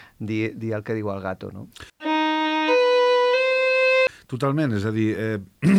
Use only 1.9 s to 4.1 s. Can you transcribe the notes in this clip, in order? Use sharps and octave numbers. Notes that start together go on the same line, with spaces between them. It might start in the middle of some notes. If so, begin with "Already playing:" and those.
D#4
B4
C5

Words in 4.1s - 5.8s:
Totalment, és a dir, eh,